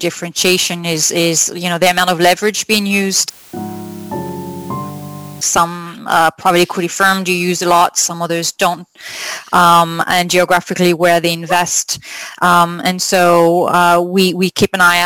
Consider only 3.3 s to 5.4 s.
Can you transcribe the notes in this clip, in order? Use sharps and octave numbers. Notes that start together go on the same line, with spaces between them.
G#2 F3 F#5
F#2 C#3 F3 A5
G2 D3 G3 C6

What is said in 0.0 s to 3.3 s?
differentiation is is you know the amount of leverage being used.